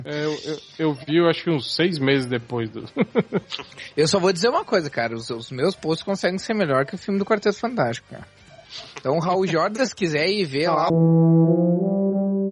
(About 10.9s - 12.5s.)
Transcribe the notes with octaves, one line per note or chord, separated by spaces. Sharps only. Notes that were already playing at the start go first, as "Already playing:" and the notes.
Already playing: E3
F3
G3
G3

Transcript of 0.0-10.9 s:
É, eu, eu, eu vi, eu acho que uns seis meses depois do. Eu só vou dizer uma coisa, cara. Os, os meus posts conseguem ser melhor que o filme do Quarteto Fantástico, cara. Então, o Raul Jordan, se quiser ir ver Não, lá.